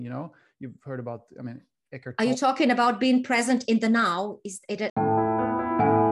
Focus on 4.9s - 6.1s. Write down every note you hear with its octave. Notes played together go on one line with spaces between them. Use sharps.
A2 G5 A5
E4
B3
E4
A2 F#5 G#5